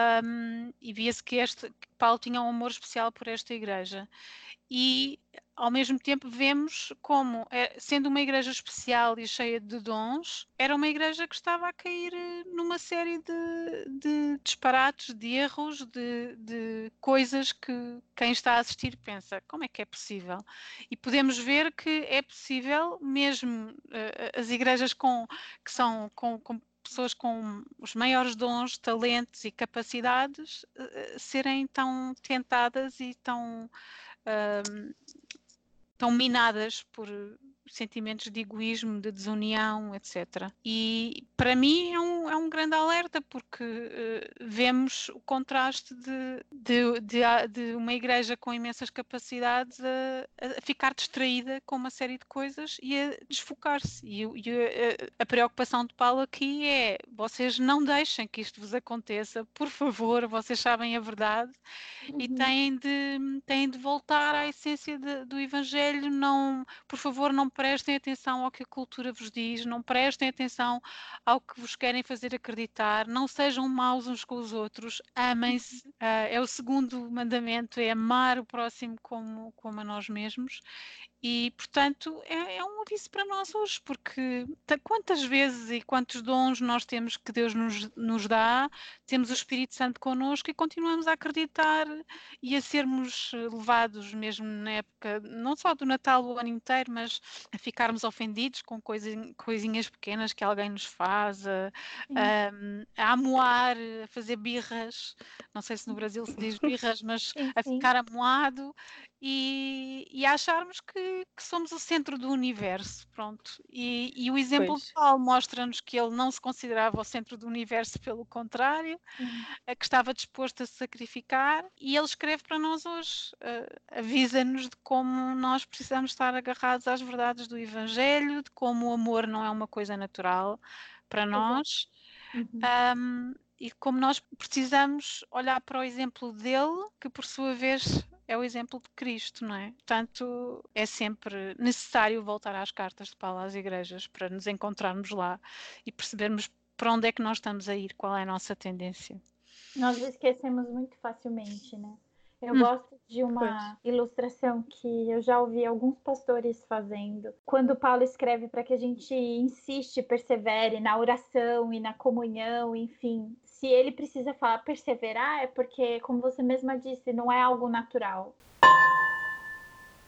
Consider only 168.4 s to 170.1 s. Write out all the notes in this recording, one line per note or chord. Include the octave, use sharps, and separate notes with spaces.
C6 A6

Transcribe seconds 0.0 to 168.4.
um, e via-se que, este, que Paulo tinha um amor especial por esta igreja. E ao mesmo tempo vemos como, é, sendo uma igreja especial e cheia de dons, era uma igreja que estava a cair eh, numa série de, de disparates, de erros, de, de, coisas que quem está a assistir pensa, como é que é possível? E podemos ver que é possível, mesmo uh, as igrejas com, que são com, com pessoas com os maiores dons, talentos e capacidades uh, serem tão tentadas e tão uh, tão minadas por sentimentos de egoísmo, de desunião, etc. E para mim é um, é um grande alerta, porque uh, vemos o contraste de, de, de, de, uma igreja com imensas capacidades a, a, ficar distraída com uma série de coisas e a desfocar-se. E, e a, a, preocupação de Paulo aqui é: vocês não deixem que isto vos aconteça, por favor, vocês sabem a verdade uhum. e têm de, têm de voltar à essência do Evangelho. Não, por favor, não prestem atenção ao que a cultura vos diz, não prestem atenção ao que vos querem fazer acreditar, não sejam maus uns com os outros, amem-se. Uh, é o segundo mandamento, é amar o próximo como, como a nós mesmos. E, portanto, é, é, um aviso para nós hoje, porque quantas vezes e quantos dons nós temos que Deus nos, nos dá, temos o Espírito Santo connosco e continuamos a acreditar e a sermos levados, mesmo na época, não só do Natal o ano inteiro, mas a ficarmos ofendidos com coisinhas, coisinhas pequenas que alguém nos faz, a, a, a amoar, a fazer birras. Não sei se no Brasil se diz birras, mas a ficar amoado e, e acharmos que, que, somos o centro do universo, pronto. E, e o exemplo pois. de Paulo mostra-nos que ele não se considerava o centro do universo, pelo contrário, uhum. que estava disposto a se sacrificar. E ele escreve para nós hoje, uh, avisa-nos de como nós precisamos estar agarrados às verdades do Evangelho, de como o amor não é uma coisa natural para nós. Uhum. Um, e como nós precisamos olhar para o exemplo dele, que por sua vez é o exemplo de Cristo, não é? Portanto, é sempre necessário voltar às cartas de Paulo às igrejas para nos encontrarmos lá e percebermos para onde é que nós estamos a ir, qual é a nossa tendência. Nós esquecemos muito facilmente, né? Eu hum, gosto de uma pois. ilustração que eu já ouvi alguns pastores fazendo. Quando Paulo escreve para que a gente insiste, persevere na oração e na comunhão, enfim, se ele precisa falar perseverar, é porque, como você mesma disse, não é algo natural.